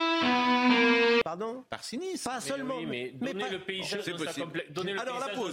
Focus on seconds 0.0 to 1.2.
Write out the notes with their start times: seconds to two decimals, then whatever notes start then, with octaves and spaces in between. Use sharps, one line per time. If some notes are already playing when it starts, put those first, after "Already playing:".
Already playing: E4
0.22 B3
0.70 A#3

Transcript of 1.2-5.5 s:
pardon Par cynisme. Pas seulement. mais, donner le paysage, de sa, donner le Alors, paysage la pause.